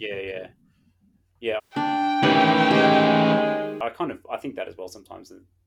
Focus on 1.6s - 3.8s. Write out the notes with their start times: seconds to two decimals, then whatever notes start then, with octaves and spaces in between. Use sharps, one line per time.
1.76 D4 G5
2.23 D#3 E3 A3 C#4 G4 B4 G#5
2.71 G#3 G4 C5